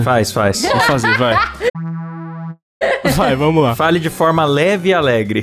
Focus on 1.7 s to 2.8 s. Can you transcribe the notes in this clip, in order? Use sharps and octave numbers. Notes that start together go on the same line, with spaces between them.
E3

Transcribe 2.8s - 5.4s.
Vai, vamos lá. Fale de forma leve e alegre.